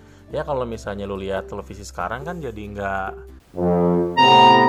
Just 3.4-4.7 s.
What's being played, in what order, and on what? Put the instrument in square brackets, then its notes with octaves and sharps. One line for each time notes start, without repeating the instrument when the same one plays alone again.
[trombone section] F2
[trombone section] A2 C3 B3 [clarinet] A#5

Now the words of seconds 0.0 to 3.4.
Ya kalau misalnya lu lihat televisi sekarang kan jadi nggak